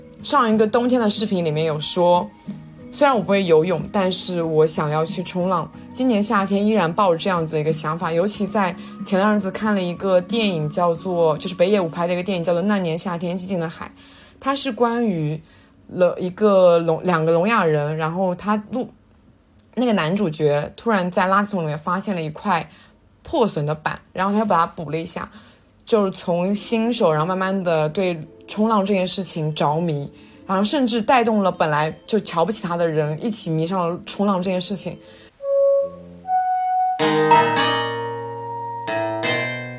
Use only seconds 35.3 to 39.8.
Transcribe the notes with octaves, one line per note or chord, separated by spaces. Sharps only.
C#5
F2
F#5
D#3 G#3 D#4
A#2 D#4 E5 A#5
C#4 D5 D#5
A2
B2 C5 G5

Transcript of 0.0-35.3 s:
上一个冬天的视频里面有说，虽然我不会游泳，但是我想要去冲浪。今年夏天依然抱着这样子的一个想法，尤其在前段日子看了一个电影，叫做就是北野武拍的一个电影，叫做《那年夏天寂静的海》，它是关于了一个聋两个聋哑人，然后他录。那个男主角突然在垃圾桶里面发现了一块破损的板，然后他又把它补了一下，就是从新手，然后慢慢的对冲浪这件事情着迷，然后甚至带动了本来就瞧不起他的人一起迷上了冲浪这件事情。